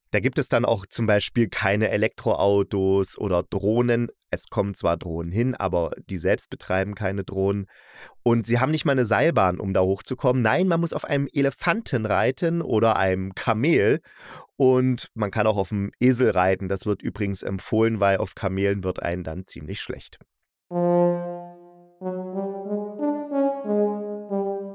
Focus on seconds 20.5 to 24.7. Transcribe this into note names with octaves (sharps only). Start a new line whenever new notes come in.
F3
F#3
G3
G#3
D4
C#4
G#3
G3